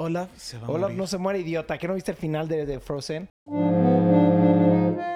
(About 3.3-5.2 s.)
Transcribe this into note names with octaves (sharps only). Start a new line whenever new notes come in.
G#2 F3 D4
B3
D4
D4
D4
D#4
F4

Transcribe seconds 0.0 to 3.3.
Olaf se va a Olaf morir. no se muere, idiota. ¿Que no viste el final de, de Frozen?